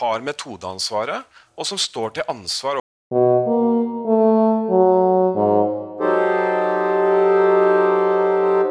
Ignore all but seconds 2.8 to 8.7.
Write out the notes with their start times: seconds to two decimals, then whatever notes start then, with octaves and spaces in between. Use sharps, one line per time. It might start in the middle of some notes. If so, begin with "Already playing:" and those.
3.12 B2
3.47 A#3
4.07 A3
4.70 F#3
5.35 G#2
6.00 F#3 D#4 G4 A4 C5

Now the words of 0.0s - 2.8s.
har metodeansvaret, og som står til ansvar